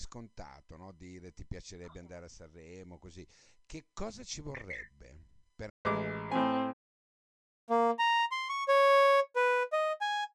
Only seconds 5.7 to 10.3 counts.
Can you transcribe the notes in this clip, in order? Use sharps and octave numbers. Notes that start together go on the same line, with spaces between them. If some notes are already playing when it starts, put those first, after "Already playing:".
A1 G#3 D6
A2 C4 G#5
A#3
A#5
C6
C#6
C#5
B4
D#5
G#5